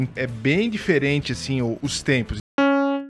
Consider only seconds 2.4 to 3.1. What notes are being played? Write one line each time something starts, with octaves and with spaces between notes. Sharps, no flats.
C#4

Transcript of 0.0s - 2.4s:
É bem diferente, assim, os tempos.